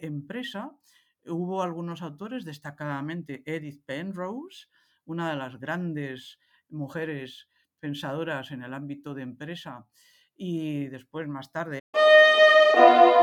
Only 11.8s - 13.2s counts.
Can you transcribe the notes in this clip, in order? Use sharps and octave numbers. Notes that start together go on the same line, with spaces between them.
D#5
B3 F4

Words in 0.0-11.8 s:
empresa Hubo algunos autores, destacadamente Edith Penrose, una de las grandes mujeres pensadoras en el ámbito de empresa, y después más tarde